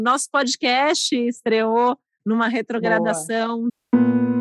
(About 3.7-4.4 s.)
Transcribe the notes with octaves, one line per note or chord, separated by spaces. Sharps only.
A#2 B3